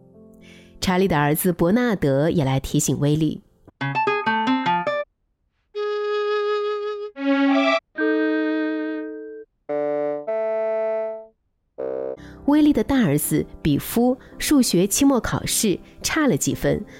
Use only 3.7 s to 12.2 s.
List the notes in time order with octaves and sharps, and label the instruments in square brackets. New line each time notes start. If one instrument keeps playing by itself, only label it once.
[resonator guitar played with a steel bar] C#3
A5
G#4
A3
C4
F3
D5
[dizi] G#4
[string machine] C#4
[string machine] E5 D6 [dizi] G5
[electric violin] D#4 [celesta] A4 G6
[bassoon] D3
A3
C2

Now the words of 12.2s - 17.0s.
威利的大儿子比夫数学期末考试差了几分，